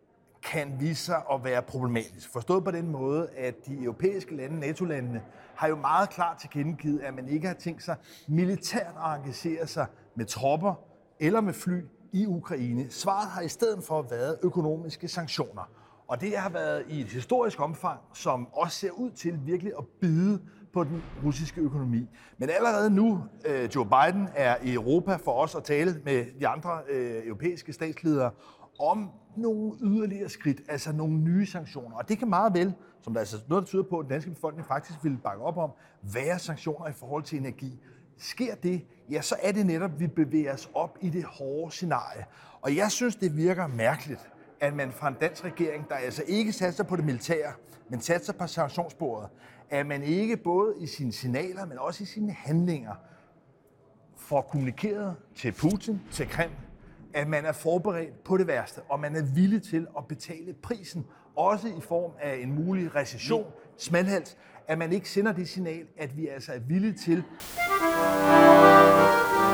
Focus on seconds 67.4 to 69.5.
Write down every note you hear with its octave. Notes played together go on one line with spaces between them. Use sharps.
F5
G4
E4
G2 E3 G3
E4
G4
A#4
A2 G3 G4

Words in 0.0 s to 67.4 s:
kan vise sig at være problematisk. Forstået på den måde, at de europæiske lande, NATO-landene, har jo meget klart tilkendegivet, at man ikke har tænkt sig militært at engagere sig med tropper eller med fly i Ukraine. Svaret har i stedet for været økonomiske sanktioner. Og det har været i et historisk omfang, som også ser ud til virkelig at bide på den russiske økonomi. Men allerede nu, øh, Joe Biden er i Europa for os at tale med de andre øh, europæiske statsledere om nogle yderligere skridt, altså nogle nye sanktioner. Og det kan meget vel, som der altså er altså noget, der tyder på, at den danske befolkning faktisk vil bakke op om, være sanktioner i forhold til energi. Sker det, ja, så er det netop, at vi bevæger os op i det hårde scenarie. Og jeg synes, det virker mærkeligt, at man fra en dansk regering, der altså ikke satser på det militære, men satser på sanktionsbordet, at man ikke både i sine signaler, men også i sine handlinger får kommunikeret til Putin, til Kreml, at man er forberedt på det værste, og man er villig til at betale prisen, også i form af en mulig recession, smalhals, at man ikke sender det signal, at vi altså er villige til